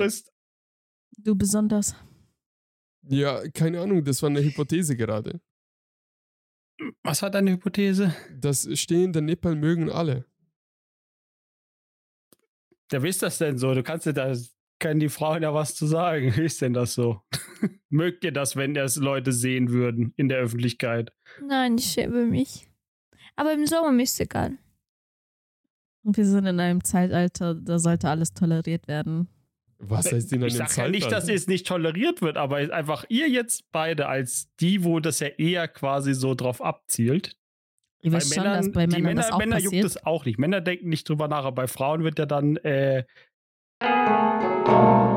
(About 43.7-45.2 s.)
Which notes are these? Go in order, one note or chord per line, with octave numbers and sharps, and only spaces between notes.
A#3 B3 G#4
A3
F#3 G#4
C2 G#2 B2 A3 A#3